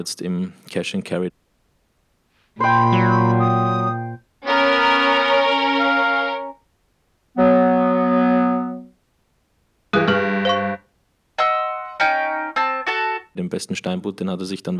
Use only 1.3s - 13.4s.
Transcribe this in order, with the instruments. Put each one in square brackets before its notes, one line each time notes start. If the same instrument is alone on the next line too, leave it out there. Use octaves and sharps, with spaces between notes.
[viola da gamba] A#2 [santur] C5 G5 [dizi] B5
[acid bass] F#3
[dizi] D#6
[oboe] B3 [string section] C#4 A#4
[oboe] F5
[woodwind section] F#3 B3
[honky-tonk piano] G2 E3 [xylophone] G#4 D#6 F#6
[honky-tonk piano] G2 [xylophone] B4 C#6 F6
[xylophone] C5 F5 C#6
[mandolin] D#5 F#5 C6 E6
C#4 D#4 G5
C4 A5
F#4 A4 A5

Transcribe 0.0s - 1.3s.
jetzt im Cash and Carry